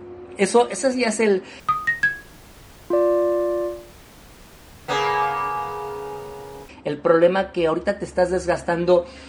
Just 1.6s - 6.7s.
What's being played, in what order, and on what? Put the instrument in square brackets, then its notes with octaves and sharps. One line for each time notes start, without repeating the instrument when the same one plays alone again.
[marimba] D#6
A#6
G#6
[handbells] F4 D5
[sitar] C#3 A#3 B3